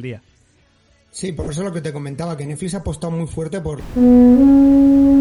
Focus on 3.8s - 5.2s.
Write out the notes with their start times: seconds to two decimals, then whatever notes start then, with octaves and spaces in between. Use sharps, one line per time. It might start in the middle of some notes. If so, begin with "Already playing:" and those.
3.96 B3
4.37 C#4